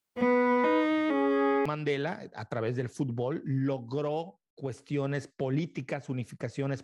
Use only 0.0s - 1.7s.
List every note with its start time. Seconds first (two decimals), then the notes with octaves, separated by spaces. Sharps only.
0.18 B3 B4
0.64 D#4
1.10 C#4 G#4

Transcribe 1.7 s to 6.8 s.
Mandela a través del fútbol logró cuestiones políticas, unificaciones